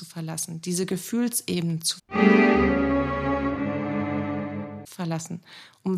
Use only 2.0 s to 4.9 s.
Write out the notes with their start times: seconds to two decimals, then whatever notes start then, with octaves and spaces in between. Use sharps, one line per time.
2.13 G3 A3 B3 D4 G4 G#4
2.61 D2 C#3 C#4
3.56 G#2 D3 D4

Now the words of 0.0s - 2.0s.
verlassen, diese Gefühlsebene zu